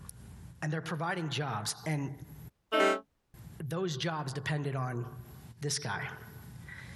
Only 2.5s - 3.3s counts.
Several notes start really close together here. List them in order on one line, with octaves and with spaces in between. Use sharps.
A3 D#4 C#4 G3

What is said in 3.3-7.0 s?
those jobs depended on this guy.